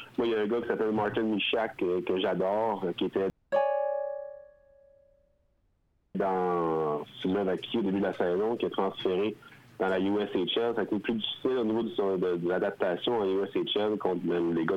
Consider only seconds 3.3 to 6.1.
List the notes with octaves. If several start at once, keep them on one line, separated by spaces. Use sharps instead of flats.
C#5 D5 G#5